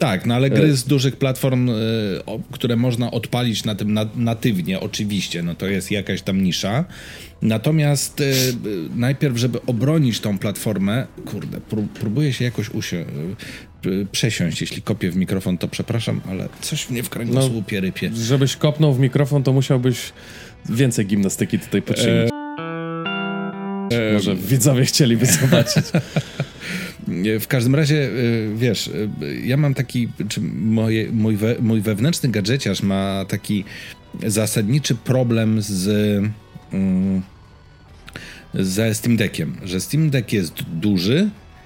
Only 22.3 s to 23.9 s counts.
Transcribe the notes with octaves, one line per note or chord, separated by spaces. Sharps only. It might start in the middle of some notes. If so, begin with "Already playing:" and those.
Already playing: D4
E3
G3 F5
G3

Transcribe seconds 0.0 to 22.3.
Tak, no ale gry e- z dużych platform, e, które można odpalić na tym natywnie, oczywiście, no to jest jakaś tam nisza. Natomiast najpierw, żeby obronić tą platformę, kurde, pró próbuję się jakoś usiąść, przesiąść. Jeśli kopię w mikrofon, to przepraszam, ale coś mnie w kręgosłupie no, rypie. Żebyś kopnął w mikrofon, to musiałbyś więcej gimnastyki tutaj poczynić.